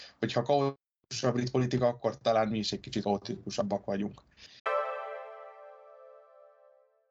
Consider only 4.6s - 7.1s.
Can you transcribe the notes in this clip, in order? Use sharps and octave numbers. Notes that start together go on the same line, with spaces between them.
A4 C5 D5 E5 G5